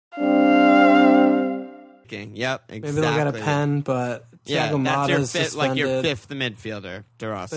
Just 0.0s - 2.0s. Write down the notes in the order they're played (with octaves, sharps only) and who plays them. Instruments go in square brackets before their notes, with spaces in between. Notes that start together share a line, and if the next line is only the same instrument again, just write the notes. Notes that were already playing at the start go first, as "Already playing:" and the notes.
[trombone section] G3 C4 [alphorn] D4 [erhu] F5